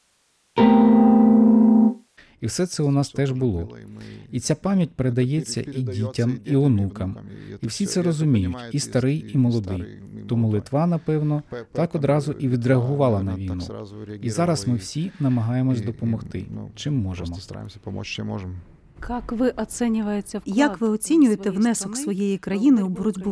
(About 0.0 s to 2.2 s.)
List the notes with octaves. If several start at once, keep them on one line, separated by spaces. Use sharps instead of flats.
A3 B3 C4 G4 A#4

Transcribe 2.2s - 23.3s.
і все це у нас теж було. І ця пам'ять передається і дітям, і онукам. І всі це розуміють, і старий, і молодий. Тому Литва, напевно, так одразу і відреагувала на війну. І зараз ми всі намагаємось допомогти, чим можемо. Як ви оцінюєте вклад Як ви оцінюєте внесок своєї країни у боротьбу?